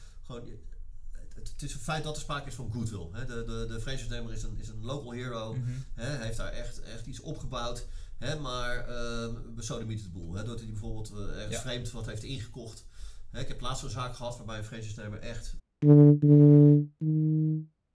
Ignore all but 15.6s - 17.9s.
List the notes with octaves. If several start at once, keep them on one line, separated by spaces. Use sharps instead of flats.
D3
D3
D#3